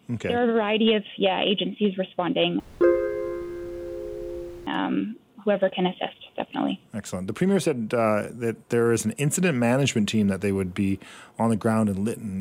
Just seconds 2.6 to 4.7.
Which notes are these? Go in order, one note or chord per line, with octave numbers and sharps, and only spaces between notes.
F4 G#4 C5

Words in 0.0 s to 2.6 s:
Okay. There are a variety of yeah agencies responding.